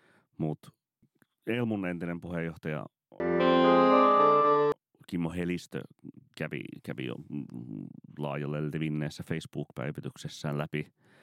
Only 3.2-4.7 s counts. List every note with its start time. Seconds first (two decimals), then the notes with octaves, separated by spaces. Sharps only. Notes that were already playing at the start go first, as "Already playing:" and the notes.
Already playing: F2 G3
3.39 C4
3.64 G#3
3.90 D4
4.16 D3
4.41 D3